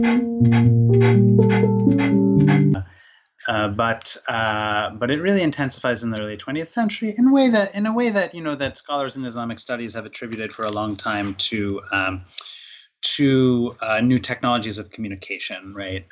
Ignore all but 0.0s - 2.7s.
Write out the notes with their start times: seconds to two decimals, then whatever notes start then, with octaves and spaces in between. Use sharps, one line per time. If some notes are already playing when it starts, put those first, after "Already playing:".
Already playing: A#3
0.16 A#3
0.40 A#2
0.65 A#2
0.89 G4
1.14 G3
1.39 A4
1.63 A4
1.86 C#4
2.11 G3
2.36 D3